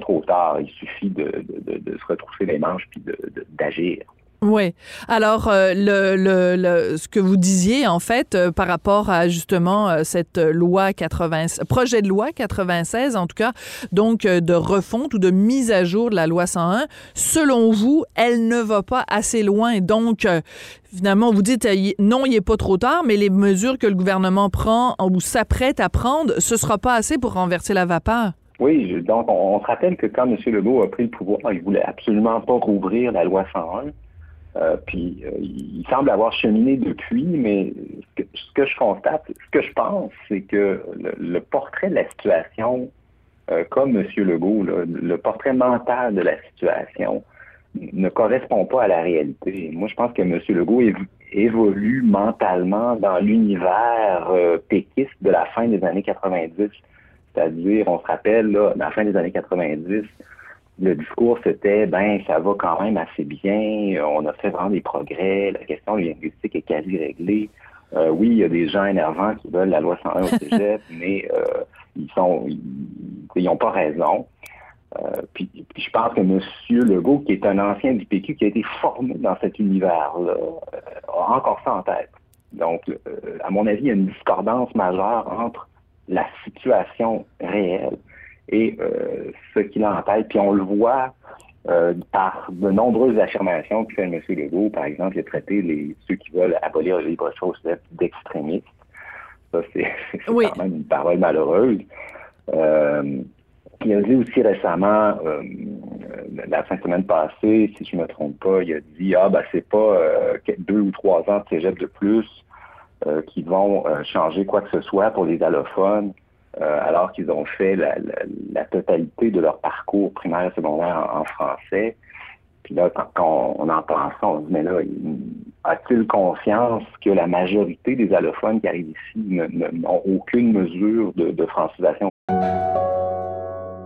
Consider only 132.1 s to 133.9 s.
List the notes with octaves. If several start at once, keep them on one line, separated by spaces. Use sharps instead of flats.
F#2 F#3 F#5
E5
F#5
C#5